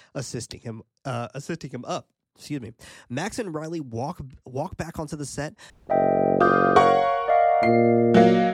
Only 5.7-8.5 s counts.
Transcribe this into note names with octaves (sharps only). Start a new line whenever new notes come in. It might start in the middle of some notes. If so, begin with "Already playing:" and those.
F#1 D#5 E5 G5
F4 D6 D#6 G6
A#4 C#5 F5 F#5 C#6
D5 D#5 F5
A#2 C7
F#3 A#3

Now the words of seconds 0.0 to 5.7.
assisting him uh, assisting him up. Excuse me. Max and Riley walk walk back onto the set.